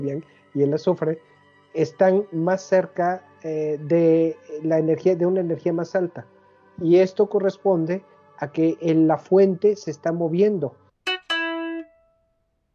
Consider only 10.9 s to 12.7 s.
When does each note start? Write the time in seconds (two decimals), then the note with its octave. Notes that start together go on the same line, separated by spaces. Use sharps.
11.07 F#4
11.30 E4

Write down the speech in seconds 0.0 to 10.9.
bien, y el azufre, están más cerca eh, de la energía, de una energía más alta. Y esto corresponde a que en la fuente se está moviendo.